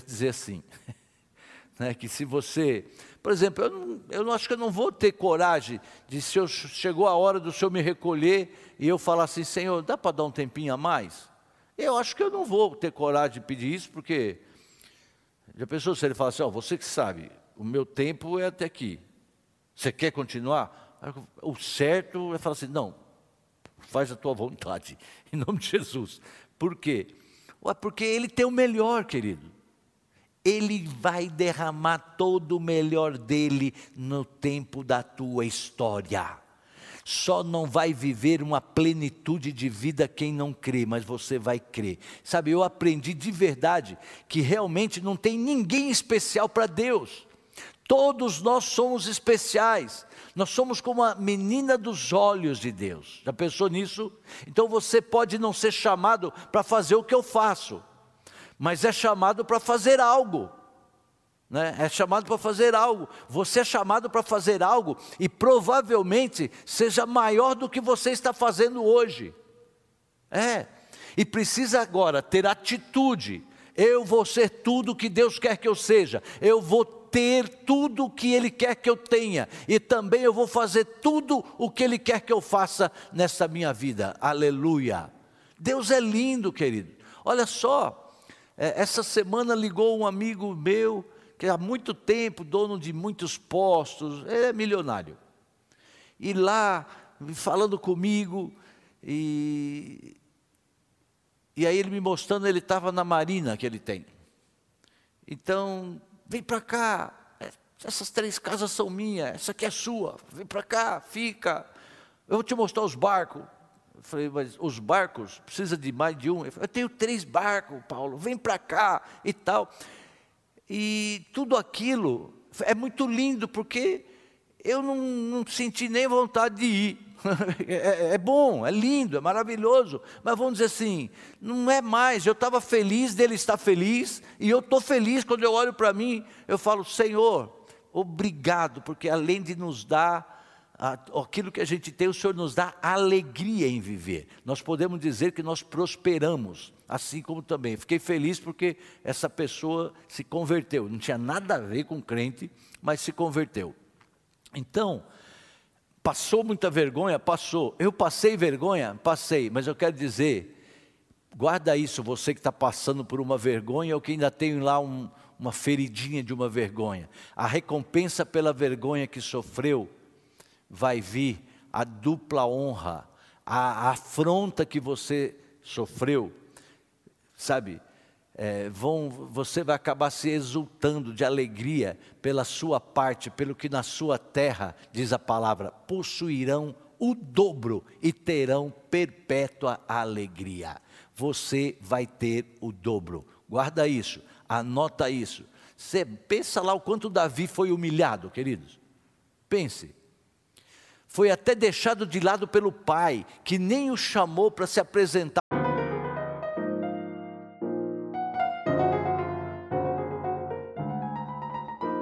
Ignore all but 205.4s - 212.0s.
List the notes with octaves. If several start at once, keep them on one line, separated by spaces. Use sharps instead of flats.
D#2 D3 F3 B3 F4 B4
B4
A#4
G#4
B4
D#5
D#5
G#2 F3 A#3 D#4 D#5
F5
A#2 F3 A#3 D#4
F#5
F#5
F5
F#1 F#2 D3 F3 D#5
F#4
G#4
F#4
F4
F#1 F2 D3 F#4
F#4
G#4
G#4
F#4
F#4
A#4
D2 D3 G#3 F5
F#5
G#5
A#5
B5
A#5
B5
A#5
A#5
F3 A#3 D#4 B5